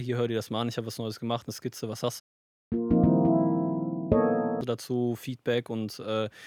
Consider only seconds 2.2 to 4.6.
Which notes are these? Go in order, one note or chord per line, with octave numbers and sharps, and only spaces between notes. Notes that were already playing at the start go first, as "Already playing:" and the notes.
A#3 F4
F3 A#3 C4 D#4
D#3 G3 A#3 C4 E4
E4
A#3 B3 A4 C#5 D#5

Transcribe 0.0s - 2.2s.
Hier hör dir das mal an, ich habe was Neues gemacht, eine Skizze, was hast